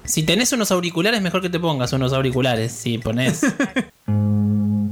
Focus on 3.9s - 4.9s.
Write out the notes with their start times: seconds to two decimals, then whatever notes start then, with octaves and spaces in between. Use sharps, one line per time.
4.08 G#2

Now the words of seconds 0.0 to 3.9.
si tenés unos auriculares, mejor que te pongas unos auriculares. Si ponés.